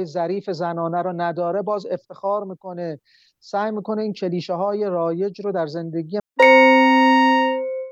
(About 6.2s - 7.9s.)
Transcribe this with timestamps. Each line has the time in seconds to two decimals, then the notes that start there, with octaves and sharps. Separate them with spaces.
6.40 C4 C5 A#5 C#7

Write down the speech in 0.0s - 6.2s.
ظریف زنانه رو نداره باز افتخار می‌کنه. سعی می‌کنه این کلیشه های رایج رو در زندگی